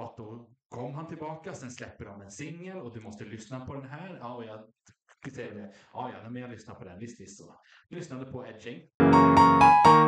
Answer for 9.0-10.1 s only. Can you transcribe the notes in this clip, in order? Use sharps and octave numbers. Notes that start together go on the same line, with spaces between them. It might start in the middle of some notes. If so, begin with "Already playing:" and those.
Already playing: F#2 C#3 E3 A#3
A#5 C#6
A#5 C#6
G#5 B5
D#3 A#3 A#5 C#6